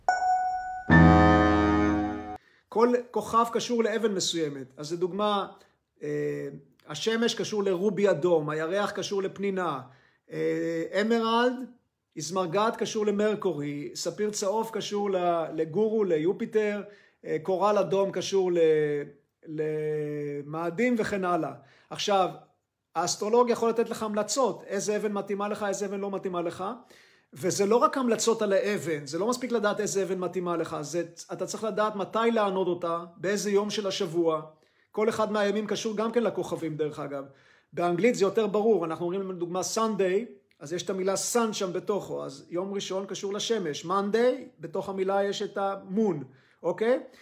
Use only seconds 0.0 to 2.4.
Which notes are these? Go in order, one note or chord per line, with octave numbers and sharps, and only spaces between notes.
F#5
E2 G#2 A6